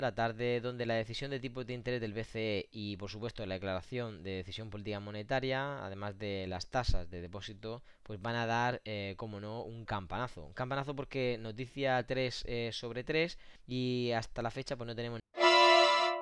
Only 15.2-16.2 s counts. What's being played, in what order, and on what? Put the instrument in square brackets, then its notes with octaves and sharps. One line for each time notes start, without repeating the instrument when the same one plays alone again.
[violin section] F4 D5 E5 F5 B5 E6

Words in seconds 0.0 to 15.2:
la tarde donde la decisión de tipos de interés del BCE y por supuesto la declaración de decisión política monetaria además de las tasas de depósito pues van a dar eh, como no un campanazo. Un campanazo porque noticia 3 eh, sobre 3 y hasta la fecha pues no tenemos